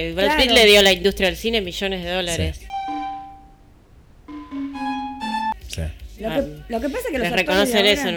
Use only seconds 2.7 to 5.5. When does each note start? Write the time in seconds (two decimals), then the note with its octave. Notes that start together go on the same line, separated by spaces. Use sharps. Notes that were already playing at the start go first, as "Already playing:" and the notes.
Already playing: G5
2.88 D4
4.28 D4
4.51 C#4
4.74 C4 G#5
5.21 A3 A5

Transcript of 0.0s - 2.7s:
eh. Brad Claro. Pitt le dio a la industria del cine millones de dólares.